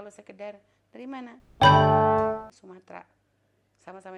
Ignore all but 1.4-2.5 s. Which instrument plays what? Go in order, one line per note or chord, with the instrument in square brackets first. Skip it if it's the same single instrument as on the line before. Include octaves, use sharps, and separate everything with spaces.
[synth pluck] G2 D3 [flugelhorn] A3 [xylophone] C#5 B5 G6 [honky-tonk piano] G5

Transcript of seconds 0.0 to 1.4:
kalau sekedar dari mana?